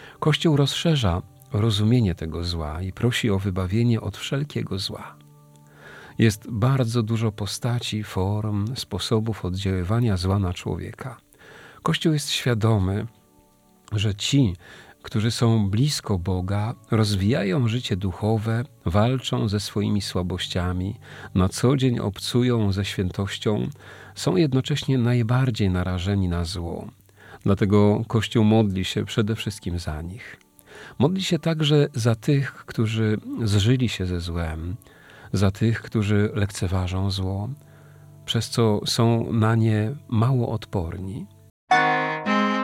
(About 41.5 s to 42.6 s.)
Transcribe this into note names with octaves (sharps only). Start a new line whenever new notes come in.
D#3 C4 F#5 C#6 A6
G#3 C4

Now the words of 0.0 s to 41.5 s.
Kościół rozszerza rozumienie tego zła i prosi o wybawienie od wszelkiego zła. Jest bardzo dużo postaci, form, sposobów oddziaływania zła na człowieka. Kościół jest świadomy, że ci, którzy są blisko Boga, rozwijają życie duchowe, walczą ze swoimi słabościami, na co dzień obcują ze świętością, są jednocześnie najbardziej narażeni na zło. Dlatego Kościół modli się przede wszystkim za nich. Modli się także za tych, którzy zżyli się ze złem, za tych, którzy lekceważą zło, przez co są na nie mało odporni.